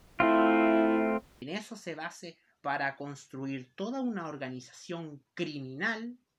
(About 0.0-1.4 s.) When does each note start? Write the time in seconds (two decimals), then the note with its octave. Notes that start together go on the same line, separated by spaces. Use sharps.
0.20 A3 C4 E4 F4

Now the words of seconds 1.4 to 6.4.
en eso se base para construir toda una organización criminal